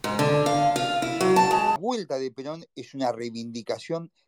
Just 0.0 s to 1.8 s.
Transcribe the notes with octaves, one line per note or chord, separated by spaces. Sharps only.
G#2
D3
F5
F4
E4
F#3
A5
G#3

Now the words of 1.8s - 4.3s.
vuelta de Perón es una reivindicación